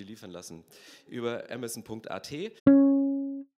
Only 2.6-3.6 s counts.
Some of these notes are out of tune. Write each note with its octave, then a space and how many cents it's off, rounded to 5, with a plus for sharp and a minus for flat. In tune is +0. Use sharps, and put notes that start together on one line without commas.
C#4 -10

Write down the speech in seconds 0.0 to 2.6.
liefern lassen über amazon.at.